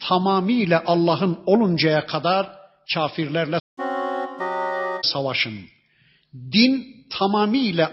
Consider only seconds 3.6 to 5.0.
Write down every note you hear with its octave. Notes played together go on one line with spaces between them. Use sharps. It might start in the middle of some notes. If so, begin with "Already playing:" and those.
C4 C#4 F#4
F#3 G4 D#5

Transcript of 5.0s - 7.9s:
savaşın. Din tamamıyla